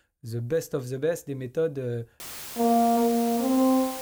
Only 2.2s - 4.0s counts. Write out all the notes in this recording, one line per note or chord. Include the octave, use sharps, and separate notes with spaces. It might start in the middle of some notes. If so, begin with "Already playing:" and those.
A#3
A#3
C4